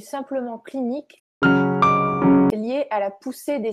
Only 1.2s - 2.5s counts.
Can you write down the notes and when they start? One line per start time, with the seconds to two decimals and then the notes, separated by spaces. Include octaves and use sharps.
1.42 C#3 F#3 C#4 F6
1.82 D6
2.22 C#3 F#3 C#4